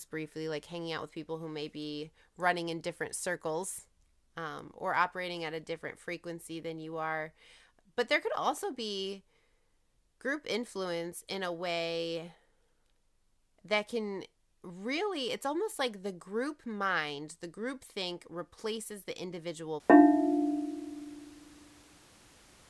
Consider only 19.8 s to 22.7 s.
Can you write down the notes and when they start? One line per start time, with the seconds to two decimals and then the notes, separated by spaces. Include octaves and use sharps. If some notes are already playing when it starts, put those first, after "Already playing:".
19.90 D4 D#4 F4 E5 F5